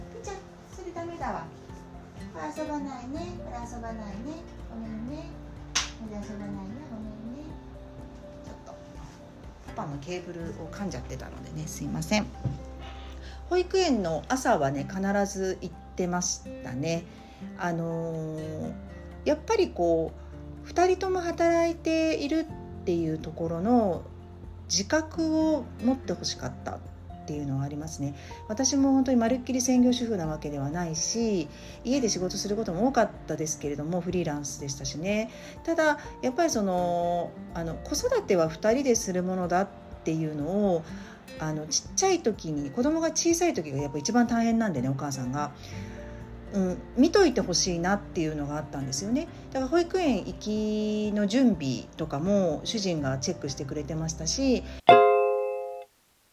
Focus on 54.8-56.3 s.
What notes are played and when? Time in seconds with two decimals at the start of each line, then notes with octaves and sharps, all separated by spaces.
54.89 G#4 C5 F5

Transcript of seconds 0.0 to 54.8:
じゃそれダメだわ。これ遊ばないね。これ遊ばないね。ごめんね。これ遊ばないね。ごめんね。ちょっと。パパのケーブルを噛んじゃってたのでね。すいません。保育園の朝はね必ず行ってましたね。あのー、やっぱりこ う2人とも働いているっていうところの 自覚を持ってほしかった。っていうのはありますね私も本当にまるっきり専業主婦なわけではないし家で仕事することも多かったですけれどもフリーランスでしたしね ただやっぱりそのあの子育ては2人でするものだっ ていうのをあのちっちゃい時に子供が小さい時がやっぱ一番大変なんでねお母さんが。うん、見といてほしいなっていうのがあったんですよねだから保育園行きの準備とかも主人がチェックしてくれてましたし、